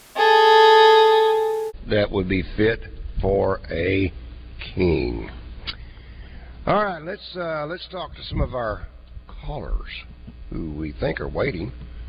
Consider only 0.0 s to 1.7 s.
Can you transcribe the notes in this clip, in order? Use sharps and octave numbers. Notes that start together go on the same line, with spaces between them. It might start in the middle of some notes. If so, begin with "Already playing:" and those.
G#4 A4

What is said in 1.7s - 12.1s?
that would be fit for a king. All right, let's uh, let's talk to some of our callers who we think are waiting.